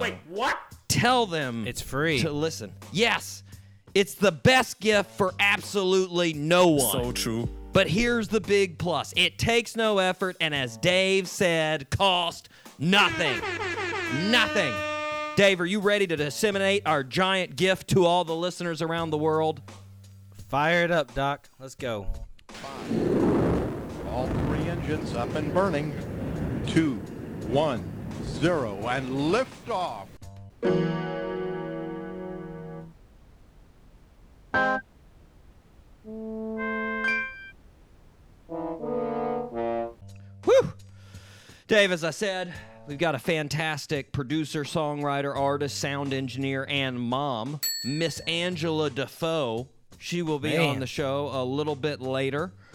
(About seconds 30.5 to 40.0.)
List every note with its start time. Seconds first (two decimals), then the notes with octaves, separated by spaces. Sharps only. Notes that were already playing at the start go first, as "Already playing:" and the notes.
30.63 E3 F#3 A#3
34.54 G#3 C4 G6
36.06 A3
36.59 C5
37.04 G6 D7
38.49 E3 F3 D#4
38.79 D3 A#3 B3
39.51 A#2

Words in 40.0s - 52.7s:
Whew. Dave, as I said, we've got a fantastic producer, songwriter, artist, sound engineer, and mom, Miss Angela Defoe. She will be Man. on the show a little bit later.